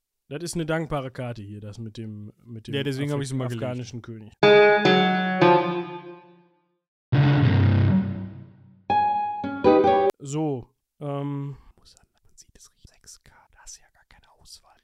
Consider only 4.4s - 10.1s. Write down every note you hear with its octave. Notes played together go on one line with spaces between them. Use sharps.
G#3
F#3
F3
C#2 D3
G2 C3
G#5
C#4
D#4 G4 B4
G4 C#5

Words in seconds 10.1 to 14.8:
So, ähm, Man sieht es richtig. 6K, da hast du ja gar keine Auswahl.